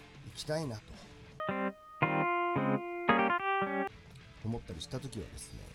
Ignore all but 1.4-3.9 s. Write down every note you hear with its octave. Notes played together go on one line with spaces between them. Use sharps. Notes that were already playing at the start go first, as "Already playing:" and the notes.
Already playing: D#5
G3 C4
D#3 G3 C4 F4
C#3 G#3 C4
G3 A#3 C#4 G#4
G4
F4
G4
G3 C#4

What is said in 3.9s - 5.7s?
思ったりした時はですね、